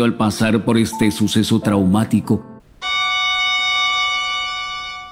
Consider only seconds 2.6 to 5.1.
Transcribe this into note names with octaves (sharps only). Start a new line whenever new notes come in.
F#5 D6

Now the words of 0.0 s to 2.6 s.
al pasar por este suceso traumático